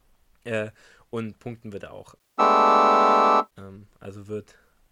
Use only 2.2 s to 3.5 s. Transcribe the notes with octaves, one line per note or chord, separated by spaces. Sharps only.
G#3 A3 B3 D4 G4 E6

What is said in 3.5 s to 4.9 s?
Ähm, also wird